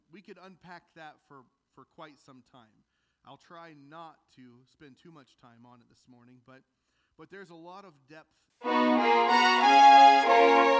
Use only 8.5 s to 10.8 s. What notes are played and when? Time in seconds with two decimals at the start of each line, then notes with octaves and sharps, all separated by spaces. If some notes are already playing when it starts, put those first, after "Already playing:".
8.65 B3 D#4 F#4
8.97 A#3 F4 G#4
9.29 B3 F#4 F#5 A#5
9.61 C#4 G#4 F5 G#5
9.94 C#4 G#4
10.26 A#3 C#4 F4 A#4 C#5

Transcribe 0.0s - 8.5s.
we could unpack that for, for quite some time. I'll try not to spend too much time on it this morning, but, but there's a lot of depth